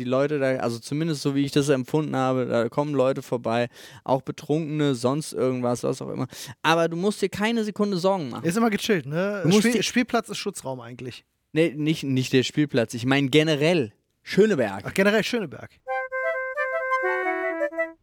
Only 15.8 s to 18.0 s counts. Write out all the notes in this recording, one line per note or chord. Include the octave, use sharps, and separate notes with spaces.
C5 G5
C5
E5
C5
C5 D5
E5
C5
C6
F#4
A5
E4 F#5
E5
E4
D5
E4
E5